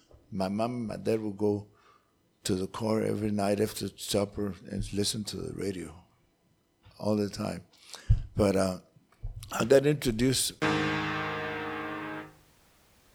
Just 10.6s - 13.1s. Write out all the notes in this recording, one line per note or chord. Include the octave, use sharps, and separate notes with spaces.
D2 G#2 D#3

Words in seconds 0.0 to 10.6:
My mom and my dad would go to the car every night after supper and listen to the radio all the time. But uh, I got introduced